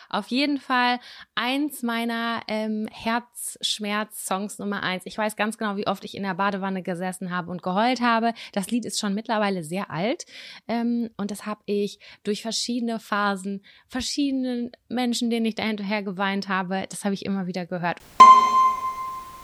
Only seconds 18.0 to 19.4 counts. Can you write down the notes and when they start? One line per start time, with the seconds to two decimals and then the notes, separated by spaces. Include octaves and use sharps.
18.20 C6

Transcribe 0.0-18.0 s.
Auf jeden Fall eins meiner ähm, Herzschmerz-Songs Nummer eins. Ich weiß ganz genau, wie oft ich in der Badewanne gesessen habe und geheult habe. Das Lied ist schon mittlerweile sehr alt ähm, und das habe ich durch verschiedene Phasen, verschiedenen Menschen, denen ich da hinterher geweint habe, das habe ich immer wieder gehört.